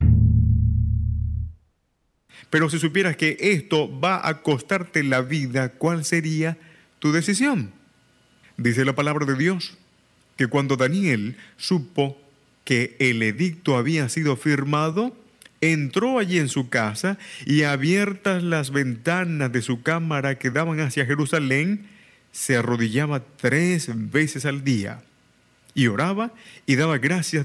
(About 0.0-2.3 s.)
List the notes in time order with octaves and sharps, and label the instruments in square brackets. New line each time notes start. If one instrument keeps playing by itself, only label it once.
[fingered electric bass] D#1 A2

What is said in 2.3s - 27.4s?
Pero si supieras que esto va a costarte la vida, ¿cuál sería tu decisión? Dice la palabra de Dios que cuando Daniel supo que el edicto había sido firmado, entró allí en su casa y abiertas las ventanas de su cámara que daban hacia Jerusalén, se arrodillaba tres veces al día y oraba y daba gracias